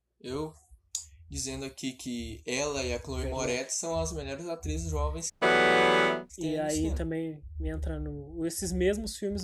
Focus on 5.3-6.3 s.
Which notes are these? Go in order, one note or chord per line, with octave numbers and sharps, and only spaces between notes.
E3 F#3 G3 A3 B3